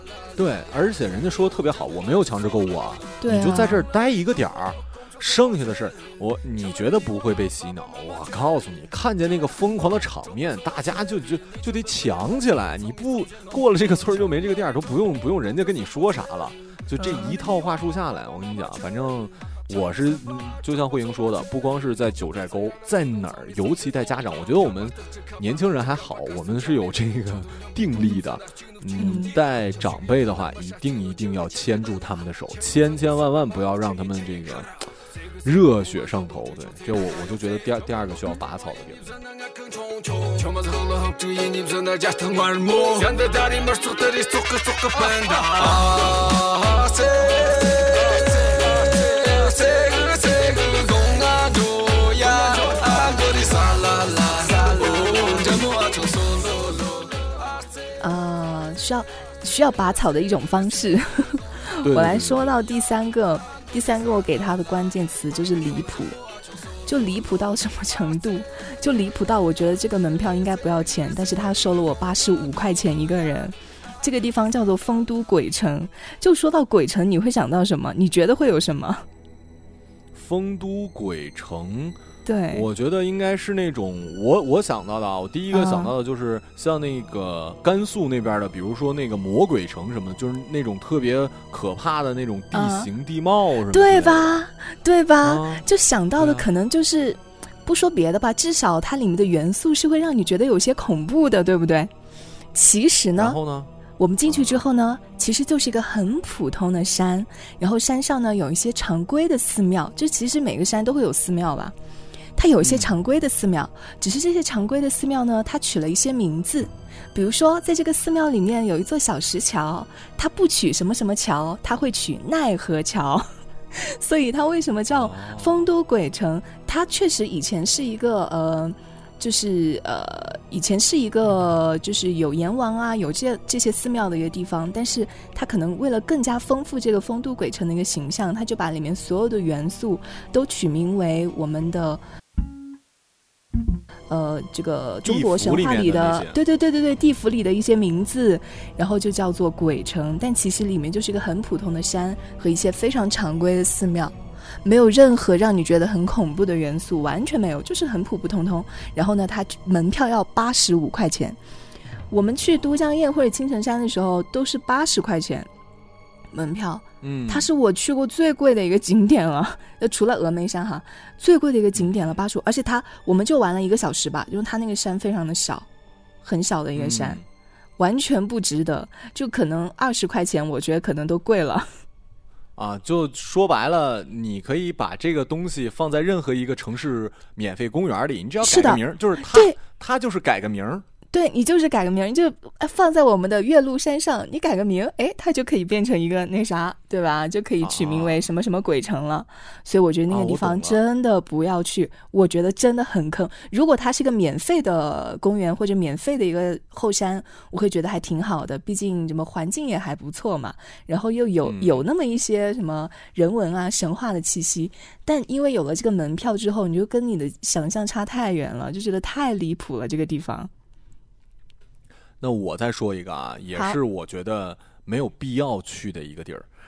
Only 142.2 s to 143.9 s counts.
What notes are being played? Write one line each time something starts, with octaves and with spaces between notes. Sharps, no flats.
C#4
A#3
F3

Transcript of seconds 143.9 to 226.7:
呃这个中国神话里的，对对对对对，地府里的一些名字，然后就叫做鬼城，但其实里面就是一个很普通的山和一些非常常规的寺庙。没有任何让你觉得很恐怖的元素，完全没有，就是很普普通通。然后呢，它门票要八十五块钱。我们去都江堰或者青城山的时候都是八十块钱门票。嗯，它是我去过最贵的一个景点了， 就除了峨眉山哈，最贵的一个景点了，八十五。而且它我们就玩了一个小时吧，因为它那个山非常的小，很小的一个山，完全不值得。就可能二十块钱，我觉得可能都贵了。啊，就说白了，你可以把这个东西放在任何一个城市免费公园里，你只要改个名，就是它，它就是改个名。对你就是改个名，你就放在我们的岳麓山上，你改个名，哎，它就可以变成一个那啥，对吧？就可以取名为什么什么鬼城了。所以我觉得那个地方真的不要去，我觉得真的很坑。如果它是个免费的公园或者免费的一个后山，我会觉得还挺好的，毕竟什么环境也还不错嘛，然后又有有那么一些什么人文啊、神话的气息。但因为有了这个门票之后，你就跟你的想象差太远了，就觉得太离谱了这个地方。那我再说一个啊，也是我觉得没有必要去的一个地儿，